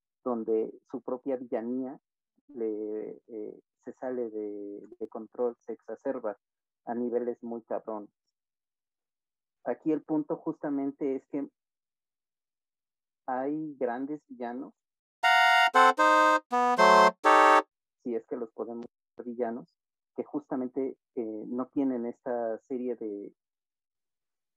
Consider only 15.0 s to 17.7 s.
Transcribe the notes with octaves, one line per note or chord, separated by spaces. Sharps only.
F5 F#5 A#5
C4 A4 C5 F#5
D#4 C5
B3
F#3 A3 C5 C6
D#4 G4 A4 C#5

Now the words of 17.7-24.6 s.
si es que los podemos ver villanos, que justamente eh, no tienen esta serie de